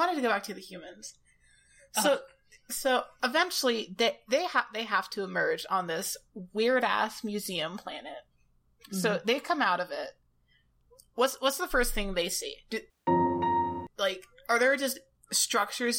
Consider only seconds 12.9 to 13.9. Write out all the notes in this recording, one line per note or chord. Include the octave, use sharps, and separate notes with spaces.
G1 F2 F3 C4 A#5
A#5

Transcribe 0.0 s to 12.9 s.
wanted to go back to the humans. Uh-huh. So, so eventually they they have they have to emerge on this weird ass museum planet. So mm-hmm. they come out of it. What's what's the first thing they see? Do,